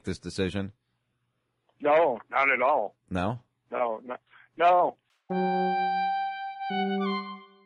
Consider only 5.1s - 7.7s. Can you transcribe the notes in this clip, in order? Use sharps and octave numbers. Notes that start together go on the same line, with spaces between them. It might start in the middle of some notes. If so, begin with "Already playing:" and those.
F#3 G5
G5
G3 F#5
F#5
D6
C6